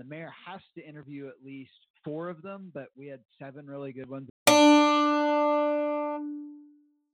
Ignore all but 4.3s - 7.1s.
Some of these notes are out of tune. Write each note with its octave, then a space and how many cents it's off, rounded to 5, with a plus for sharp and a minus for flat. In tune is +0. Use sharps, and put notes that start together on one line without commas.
D4 +15